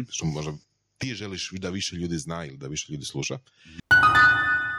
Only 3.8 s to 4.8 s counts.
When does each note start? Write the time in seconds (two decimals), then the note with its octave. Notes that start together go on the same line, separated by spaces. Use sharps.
3.91 F#6
4.03 D#6
4.15 A6